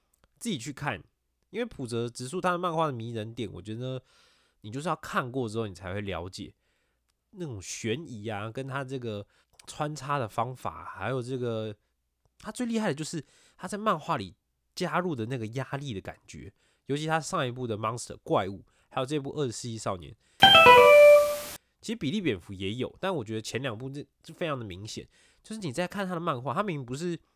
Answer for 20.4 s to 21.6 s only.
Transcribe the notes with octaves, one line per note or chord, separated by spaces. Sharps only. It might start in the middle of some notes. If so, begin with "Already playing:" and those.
G5
E5
B4
D5